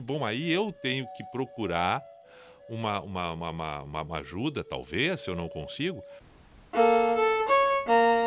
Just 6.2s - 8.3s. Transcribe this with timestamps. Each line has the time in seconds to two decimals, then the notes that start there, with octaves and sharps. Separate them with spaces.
6.73 A#3 A4
7.15 A4
7.48 C#5
7.86 A#3 A#5